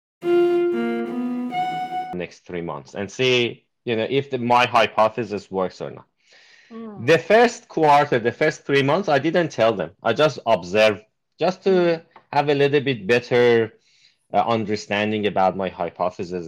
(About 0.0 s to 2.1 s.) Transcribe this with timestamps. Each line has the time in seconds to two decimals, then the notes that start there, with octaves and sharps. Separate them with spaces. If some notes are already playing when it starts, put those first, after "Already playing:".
0.25 F4
0.74 A#3
1.08 B3
1.54 F#5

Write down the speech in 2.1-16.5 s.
next three months and see you know if the, my hypothesis works or not Mm. The first quarter, the first three months, I didn't tell them. I just observed, just to mm. have a little bit better uh, understanding about my hypothesis